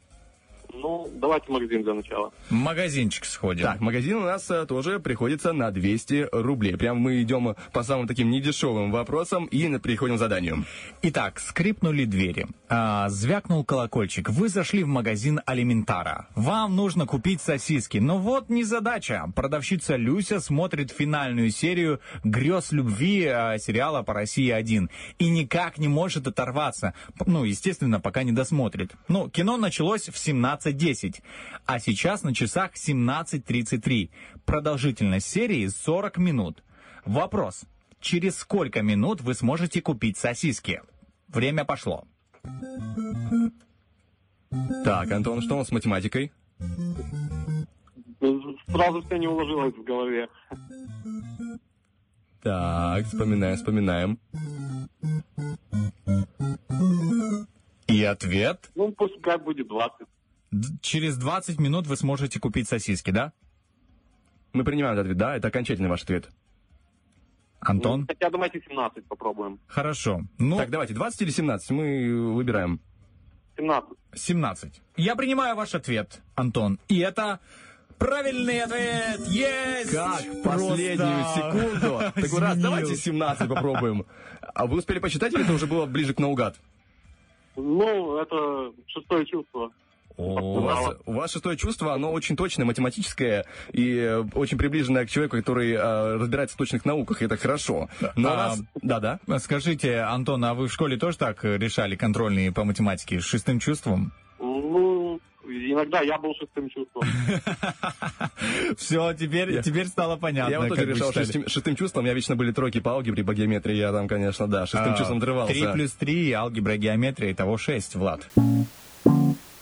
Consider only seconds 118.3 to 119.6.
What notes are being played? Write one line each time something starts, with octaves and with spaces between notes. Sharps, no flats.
A#2 A3 C#4
D3 F3 A#3 C#4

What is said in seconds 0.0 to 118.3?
Ну, давайте магазин для начала. Магазинчик сходим. Так, магазин у нас а, тоже приходится на 200 рублей. Прям мы идем по самым таким недешевым вопросам и на- переходим к заданию. Итак, скрипнули двери. А, звякнул колокольчик. Вы зашли в магазин Алиментара. Вам нужно купить сосиски. Но вот незадача. Продавщица Люся смотрит финальную серию «Грез любви» а, сериала по России-1. И никак не может оторваться. Ну, естественно, пока не досмотрит. Ну, кино началось в 17.10. А сейчас на часах 17.33. Продолжительность серии 40 минут. Вопрос. Через сколько минут вы сможете купить сосиски? Время пошло. Так, Антон, что у нас с математикой? Сразу все не уложилось в голове. Так, вспоминаем, вспоминаем. И ответ? Ну, пускай будет 20. Через 20 минут вы сможете купить сосиски, да? Мы принимаем этот ответ, да? Это окончательный ваш ответ. Антон? Хотя давайте 17 попробуем. Хорошо. Ну, Так, давайте, 20 или 17? Мы выбираем. 17. 17. Я принимаю ваш ответ, Антон. И это правильный ответ! Есть! Как? Последнюю Просто секунду? Так раз, изменил. давайте 17 попробуем. А вы успели почитать или это уже было ближе к наугад? Ну, это шестое чувство. У вас, у вас шестое чувство, оно очень точное, математическое и э, очень приближенное к человеку, который э, разбирается в точных науках, и это хорошо. Но А, нас... Да-да. Скажите, Антон, а вы в школе тоже так решали контрольные по математике с шестым чувством? Ну, иногда я был шестым чувством. Все, теперь, Я- теперь стало понятно. Я вот тоже решал шестим, шестым чувством, у меня вечно были тройки по алгебре, по геометрии, я там, конечно, да, шестым А, чувством отрывался. 3 плюс 3, алгебра, геометрия, итого 6, Влад.